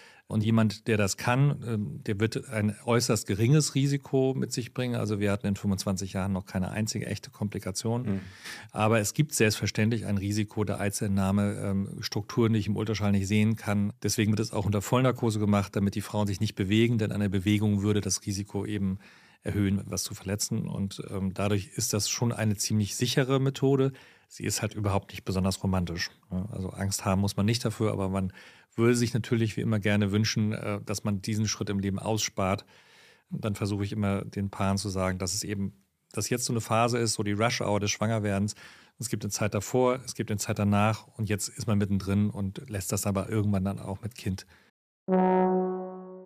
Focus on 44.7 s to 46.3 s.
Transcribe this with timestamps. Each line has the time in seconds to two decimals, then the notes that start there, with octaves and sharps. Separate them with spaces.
45.09 F#3